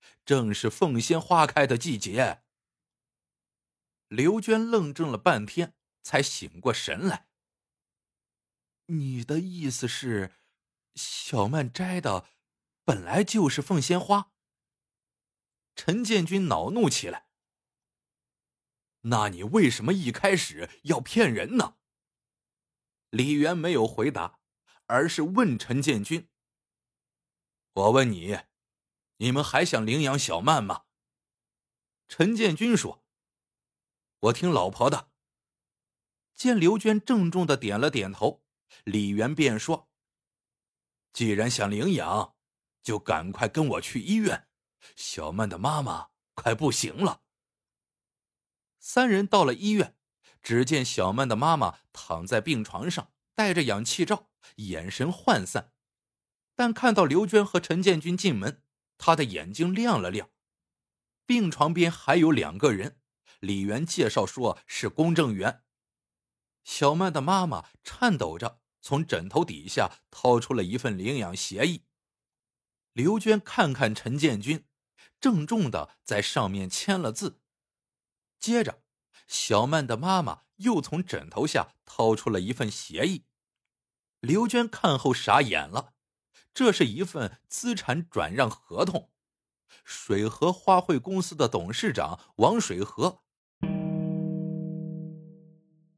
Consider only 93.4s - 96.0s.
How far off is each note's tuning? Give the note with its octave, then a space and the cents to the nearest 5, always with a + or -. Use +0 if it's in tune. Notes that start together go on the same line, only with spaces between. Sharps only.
D#3 +25 G3 -15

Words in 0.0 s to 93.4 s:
正是凤仙花开的季节。”刘娟愣怔了半天，才醒过神来。“你的意思是，小曼摘的本来就是凤仙花？”陈建军恼怒起来。那你为什么一开始要骗人呢？李元没有回答，而是问陈建军：“我问你，你们还想领养小曼吗？”陈建军说：“我听老婆的。”见刘娟郑重的点了点头，李元便说：“既然想领养，就赶快跟我去医院，小曼的妈妈快不行了。”三人到了医院，只见小曼的妈妈躺在病床上，戴着氧气罩，眼神涣散。但看到刘娟和陈建军进门，他的眼睛亮了亮。病床边还有两个人，李元介绍说是公证员。小曼的妈妈颤抖着从枕头底下掏出了一份领养协议。刘娟看看陈建军，郑重的在上面签了字。接着，小曼的妈妈又从枕头下掏出了一份协议。刘娟看后傻眼了，这是一份资产转让合同。水河花卉公司的董事长王水河